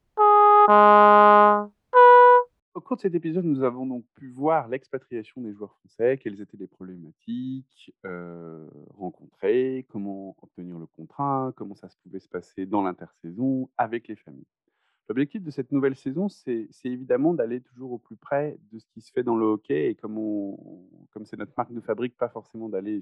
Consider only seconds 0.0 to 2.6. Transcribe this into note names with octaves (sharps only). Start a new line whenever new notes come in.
G#4
G#3
B4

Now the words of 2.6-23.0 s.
Au cours de cet épisode, nous avons donc pu voir l'expatriation des joueurs français, quelles étaient les problématiques euh, rencontrées, comment obtenir le contrat, comment ça pouvait se passer dans l'intersaison avec les familles. L'objectif de cette nouvelle saison, c'est évidemment d'aller toujours au plus près de ce qui se fait dans le hockey et comme c'est notre marque de fabrique, pas forcément d'aller